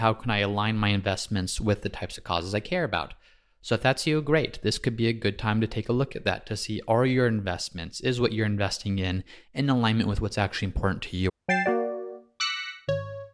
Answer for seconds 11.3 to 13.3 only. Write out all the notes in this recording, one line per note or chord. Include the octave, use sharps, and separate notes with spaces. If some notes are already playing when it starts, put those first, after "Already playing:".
F#3 G5 A6 C7 E7
A#3 F#4 D5
D6 E6 F#6 A#6 B6 C#7
G#1 C#5